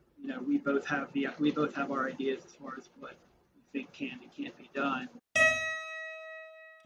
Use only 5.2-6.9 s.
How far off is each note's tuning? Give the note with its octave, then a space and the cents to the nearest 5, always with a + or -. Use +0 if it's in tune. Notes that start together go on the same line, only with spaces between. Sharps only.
D#5 +45